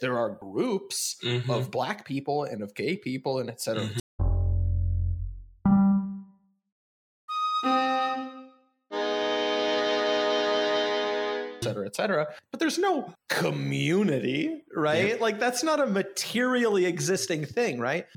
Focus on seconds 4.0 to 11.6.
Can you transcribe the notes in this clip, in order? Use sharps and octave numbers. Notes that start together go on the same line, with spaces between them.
F1
G3
D#6
C4 D#6
G#3 B3 D#4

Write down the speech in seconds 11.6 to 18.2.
cetera, et cetera, but there's no community, right? Like that's not a materially existing thing, right?